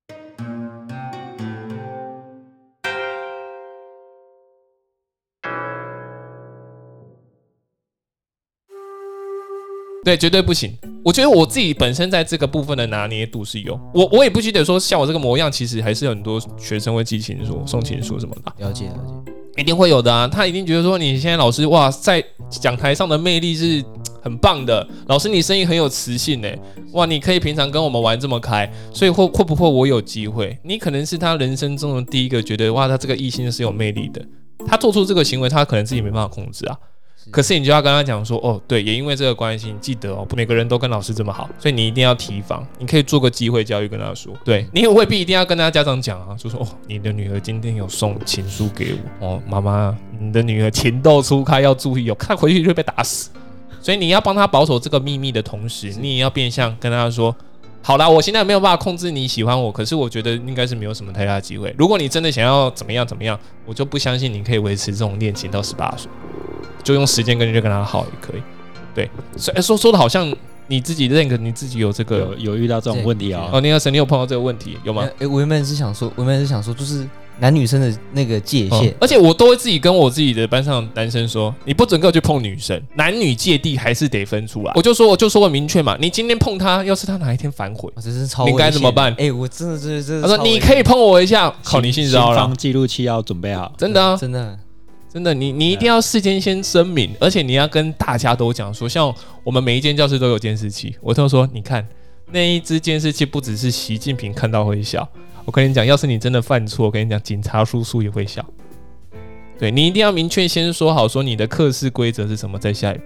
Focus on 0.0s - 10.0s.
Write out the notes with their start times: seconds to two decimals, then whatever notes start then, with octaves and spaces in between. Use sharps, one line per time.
0.09 D#4
0.38 A#2
0.89 C3
1.13 F#4
1.38 A2
1.70 C3
2.84 G4 A#4 C5 F5 G5 G#5
5.44 B1 E3 C#4 C5
8.70 G4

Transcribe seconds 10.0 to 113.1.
对，绝对不行。我觉得我自己本身在这个部分的拿捏度是有，我我也不记得说像我这个模样，其实还是有很多学生会寄情书、送情书什么的，了解了解，一定会有的啊。他一定觉得说你现在老师哇，在讲台上的魅力是很棒的，老师你声音很有磁性诶，哇，你可以平常跟我们玩这么开，所以会会不会我有机会？你可能是他人生中的第一个觉得哇，他这个异性是有魅力的，他做出这个行为，他可能自己没办法控制啊。可是你就要跟他讲说，哦，对，也因为这个关系，你记得哦，不每个人都跟老师这么好，所以你一定要提防。你可以做个机会教育跟他说，对你也未必一定要跟他家长讲啊，就说哦，你的女儿今天有送情书给我，哦，妈妈，你的女儿情窦初开，要注意哦，看回去就会被打死。所以你要帮他保守这个秘密的同时，你也要变相跟他说，好啦，我现在没有办法控制你喜欢我，可是我觉得应该是没有什么太大机会。如果你真的想要怎么样怎么样，我就不相信你可以维持这种恋情到十八岁。就用时间跟就跟他好也可以。对，所以说说的好像你自己认可你自己有这个有有遇到这种问题啊、哦，那个神，你有碰到这个问题有吗？哎，我原本是想说，我原本是想说，就是男女生的那个界限。哦，而且我都会自己跟我自己的班上男生说，你不准给我去碰女生，男女界地还是得分出来。我就说，我就说我明确嘛，你今天碰他，要是他哪一天反悔，哇这是超你该怎么办？哎，我真的真的真的，他说你可以碰我一下，靠你性骚扰记录器要准备好。真的啊，真的真的，你你一定要事先先声明，而且你要跟大家都讲说，像我们每一间教室都有监视器，我都说，你看那一只监视器不只是习近平看到会笑，我跟你讲，要是你真的犯错，我跟你讲，警察叔叔也会笑。对你一定要明确先说好，说你的课室规则是什么，再下一步。